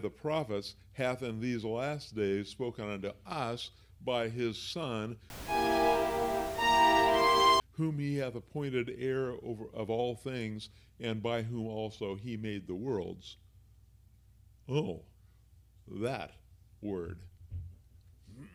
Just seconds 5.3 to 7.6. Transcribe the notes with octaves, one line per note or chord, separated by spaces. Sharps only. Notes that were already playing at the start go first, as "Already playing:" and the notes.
A#3 E4 G4 G#5
A#3 E4 G4 A#5
C6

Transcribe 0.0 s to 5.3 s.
the prophets, hath in these last days spoken unto us by his Son,